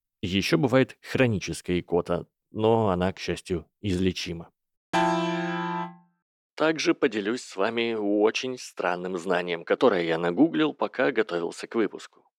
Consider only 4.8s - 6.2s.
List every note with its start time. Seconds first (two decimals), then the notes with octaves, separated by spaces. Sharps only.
4.93 F3 E4 G5 A5